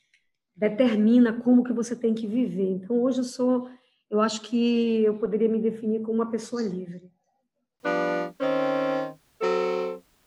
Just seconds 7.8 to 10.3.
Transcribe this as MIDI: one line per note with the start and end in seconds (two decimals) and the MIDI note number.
7.84 8.24 53
7.84 8.24 55
7.84 8.24 59
7.84 8.24 62
8.41 9.08 51
8.41 9.08 60
8.41 9.08 61
8.41 9.08 72
9.41 9.92 54
9.41 9.92 60
9.41 9.92 69